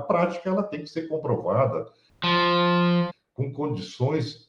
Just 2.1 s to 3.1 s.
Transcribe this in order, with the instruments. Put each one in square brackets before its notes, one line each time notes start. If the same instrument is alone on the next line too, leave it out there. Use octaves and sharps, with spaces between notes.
[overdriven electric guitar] F3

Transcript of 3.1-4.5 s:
com condições